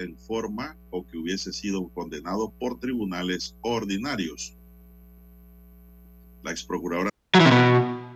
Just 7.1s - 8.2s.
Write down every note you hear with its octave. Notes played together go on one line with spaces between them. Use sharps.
F#3
E3
C3
B2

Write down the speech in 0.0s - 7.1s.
en forma o que hubiese sido condenados por tribunales ordinarios. La ex procuradora